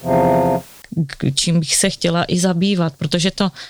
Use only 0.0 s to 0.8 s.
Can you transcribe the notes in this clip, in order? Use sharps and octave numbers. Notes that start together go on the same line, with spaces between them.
E2 C3 F3